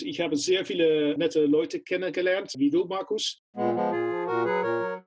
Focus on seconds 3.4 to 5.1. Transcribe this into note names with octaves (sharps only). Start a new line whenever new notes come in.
A#2 G#3 B3
F3 G#3 B3
A#2 F4 G#4
F3
A#2 F#4 A#4
F#3 G#4 B4
A#2 A#4 C#5
F#3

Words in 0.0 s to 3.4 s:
ich habe sehr viele nette Leute kennengelernt, wie du, Markus.